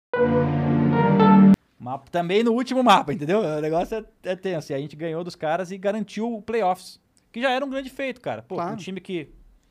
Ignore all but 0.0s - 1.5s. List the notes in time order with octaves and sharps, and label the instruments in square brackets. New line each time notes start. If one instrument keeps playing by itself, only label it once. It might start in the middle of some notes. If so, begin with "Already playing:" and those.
[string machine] F#2 D3 F3 A#3 [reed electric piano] B4
[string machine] D#3 G3 A#3 D4 [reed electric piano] A#4
[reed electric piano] A4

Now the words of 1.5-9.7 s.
Mapa, também no último mapa, entendeu? O negócio é, é tenso. E a gente ganhou dos caras e garantiu o playoffs. Que já era um grande feito, cara. Pô, Claro. um time que